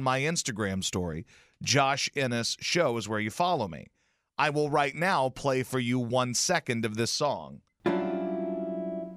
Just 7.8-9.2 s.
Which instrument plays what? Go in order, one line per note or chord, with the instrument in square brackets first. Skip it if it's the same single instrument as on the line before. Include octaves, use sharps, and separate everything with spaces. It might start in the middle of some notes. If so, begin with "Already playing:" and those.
[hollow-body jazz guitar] F#3 G3 C#4 D4 E4 F4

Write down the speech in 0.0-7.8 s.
my Instagram story. Josh Innes Show is where you follow me. I will right now play for you one second of this song.